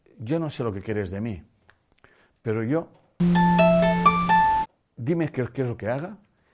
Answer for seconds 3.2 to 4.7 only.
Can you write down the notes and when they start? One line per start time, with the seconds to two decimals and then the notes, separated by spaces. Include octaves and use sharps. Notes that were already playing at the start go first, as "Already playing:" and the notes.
Already playing: F3
3.35 A5
3.58 E5
3.82 A4
4.06 D6
4.29 A5